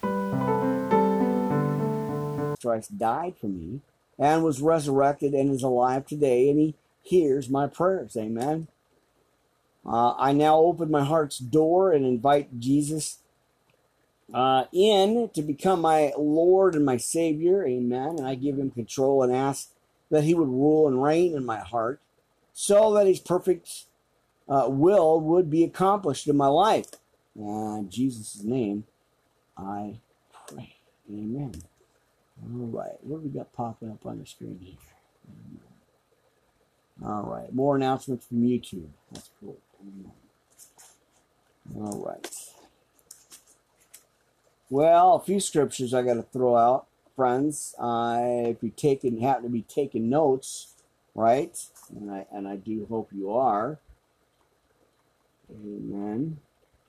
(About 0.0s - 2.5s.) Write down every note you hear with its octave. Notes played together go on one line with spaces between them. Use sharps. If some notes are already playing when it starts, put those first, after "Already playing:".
G3 B4
C3
B4
A4
C4
G3 A4
B3
D3
A3
D3
D3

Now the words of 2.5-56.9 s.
Christ died for me and was resurrected and is alive today, and he hears my prayers. Amen. Uh, I now open my heart's door and invite Jesus uh, in to become my Lord and my Savior. Amen. And I give him control and ask that he would rule and reign in my heart so that his perfect uh, will would be accomplished in my life. in Jesus' name, I pray. Amen. All right, what do we got popping up on the screen here? All right, more announcements from YouTube. That's cool. All right. Well, a few scriptures I got to throw out, friends. Uh, if you taking happen to be taking notes, right? And I and I do hope you are. Amen.